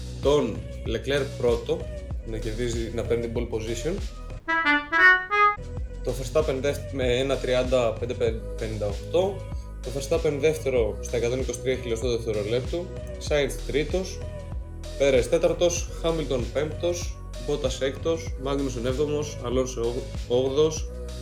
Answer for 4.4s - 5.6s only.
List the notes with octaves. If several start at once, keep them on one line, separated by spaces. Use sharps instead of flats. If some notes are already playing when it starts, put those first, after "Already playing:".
E4
D4
E4
F#4
G#4